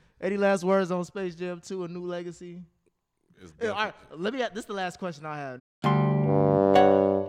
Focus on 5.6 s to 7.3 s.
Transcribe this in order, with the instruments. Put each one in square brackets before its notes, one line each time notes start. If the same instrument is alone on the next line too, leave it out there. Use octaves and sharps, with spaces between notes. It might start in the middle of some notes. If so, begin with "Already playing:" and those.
[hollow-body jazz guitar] D2 G3 C6
[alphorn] G2
[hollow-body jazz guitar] C#5 F#5